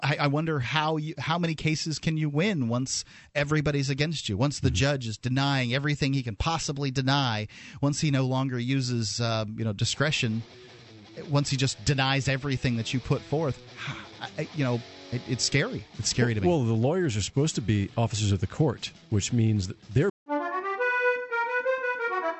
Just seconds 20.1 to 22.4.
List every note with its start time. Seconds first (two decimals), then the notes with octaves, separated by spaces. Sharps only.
20.29 D4
20.40 F4
20.51 F#4
20.62 G4
20.79 B4
21.31 A#4
21.47 B4
21.65 C5
21.82 B4
21.99 A#4
22.10 F#4
22.22 E4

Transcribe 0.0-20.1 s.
I wonder how you, how many cases can you win once everybody's against you? Once the judge is denying everything he can possibly deny. Once he no longer uses uh, you know discretion. Once he just denies everything that you put forth. I, you know, it, it's scary. It's scary to me. Well, the lawyers are supposed to be officers of the court, which means that they're